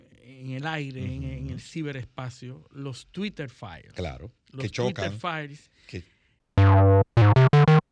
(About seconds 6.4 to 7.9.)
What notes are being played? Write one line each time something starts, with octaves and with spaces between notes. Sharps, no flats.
G2
A#2
G#2
C3
D3
D#3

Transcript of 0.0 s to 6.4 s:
en el aire, en, en el ciberespacio, los Twitter files. Claro, Los que chocan. Twitter files que-